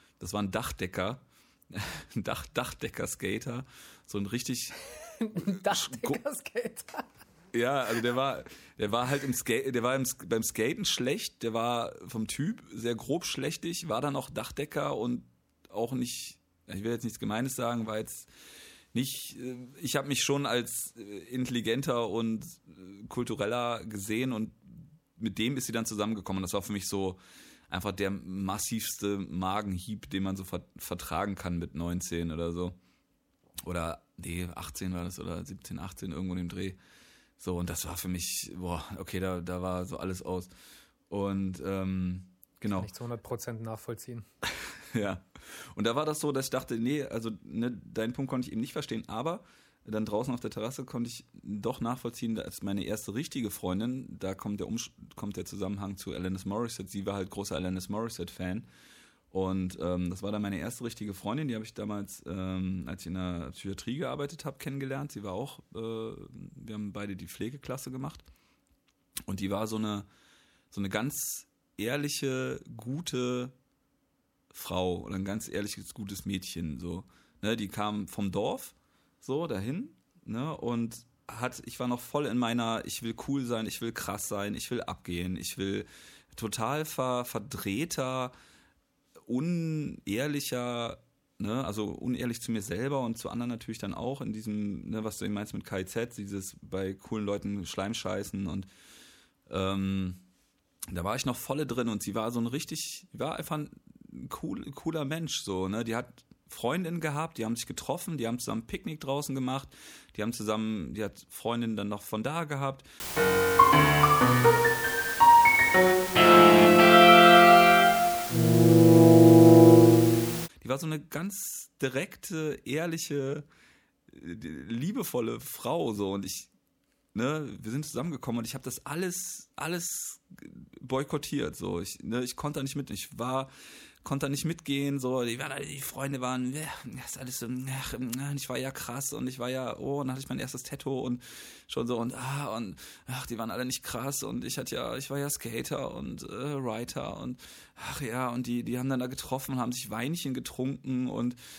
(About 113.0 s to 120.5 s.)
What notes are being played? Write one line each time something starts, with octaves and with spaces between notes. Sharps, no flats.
F#1
C6
D2
D6
B2
A#4
A6
G6
A#5
C#7
A#6
F#3
G#2 F3 A3 E5
G4 F5
A#2 E3